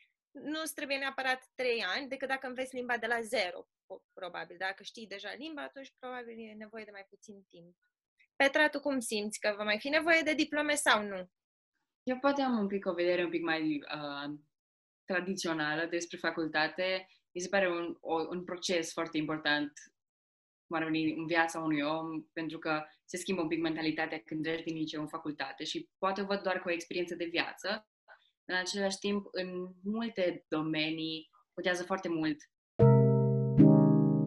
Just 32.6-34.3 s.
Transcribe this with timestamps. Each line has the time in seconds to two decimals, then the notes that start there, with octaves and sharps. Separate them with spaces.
32.79 C3 G#3 A#4 E5
33.58 D#3 G#3 C#4 D#4 G4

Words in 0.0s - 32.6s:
nu îți trebuie neapărat 3 ani, decât dacă înveți limba de la zero, probabil. Dacă știi deja limba, atunci probabil e nevoie de mai puțin timp. Petra, tu cum simți? Că va mai fi nevoie de diplome sau nu? Eu poate am un pic o vedere un pic mai uh, tradițională despre facultate. Mi se pare un, o, un proces foarte important cum ar veni în viața unui om, pentru că se schimbă un pic mentalitatea când treci din liceu în facultate și poate văd doar cu o experiență de viață. În același timp, în multe domenii, putează foarte mult